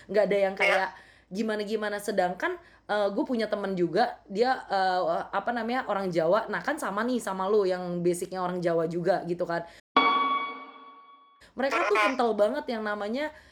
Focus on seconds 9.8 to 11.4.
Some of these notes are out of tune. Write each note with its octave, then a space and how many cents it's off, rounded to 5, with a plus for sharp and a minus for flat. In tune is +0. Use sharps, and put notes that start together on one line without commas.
C#6 +25